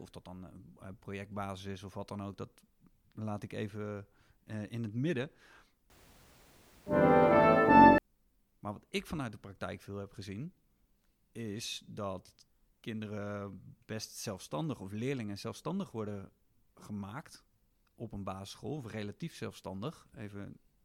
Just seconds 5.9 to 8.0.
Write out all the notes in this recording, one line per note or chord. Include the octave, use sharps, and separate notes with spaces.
G1 E2 G2 G3 C4 D4
A1 A2 A4
F#1 D4 A5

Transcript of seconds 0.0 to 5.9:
Of dat dan uh, projectbasis is of wat dan ook. Dat laat ik even uh, in het midden.